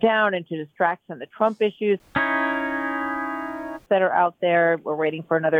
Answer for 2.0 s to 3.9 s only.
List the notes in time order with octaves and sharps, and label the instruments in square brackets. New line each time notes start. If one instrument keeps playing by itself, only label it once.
[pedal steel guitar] C#4 D#4 E4 C#5